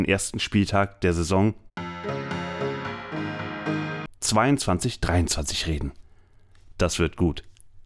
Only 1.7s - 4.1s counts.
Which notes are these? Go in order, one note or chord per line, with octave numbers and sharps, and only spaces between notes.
F2
C#3 G#3
F2
C#3 G#3
A#1
G#2 D#3
A#1
G#2 D#3